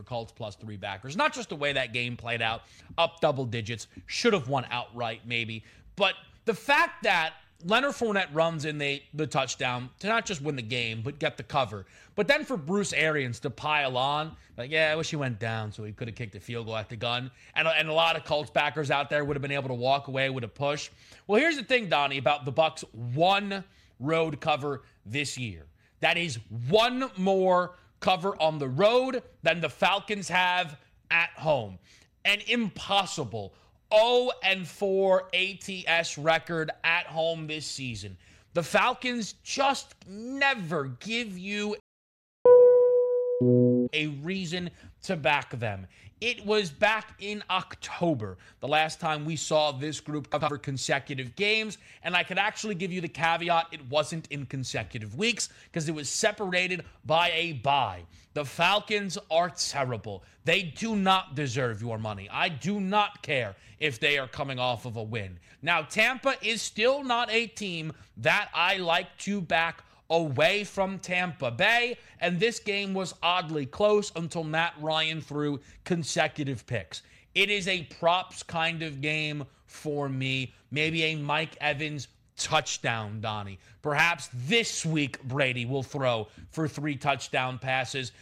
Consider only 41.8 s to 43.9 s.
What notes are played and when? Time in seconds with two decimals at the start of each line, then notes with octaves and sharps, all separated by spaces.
42.45 B4
43.40 B2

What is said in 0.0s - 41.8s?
Colts plus three backers. Not just the way that game played out, up double digits, should have won outright, maybe, but the fact that Leonard Fournette runs in the, the touchdown to not just win the game, but get the cover. But then for Bruce Arians to pile on, like, yeah, I wish he went down so he could have kicked a field goal at the gun. And, and a lot of Colts backers out there would have been able to walk away with a push. Well, here's the thing, Donnie, about the Bucks' one road cover this year. That is one more cover on the road than the Falcons have at home. An impossible 0 and 4 ATS record at home this season. The Falcons just never give you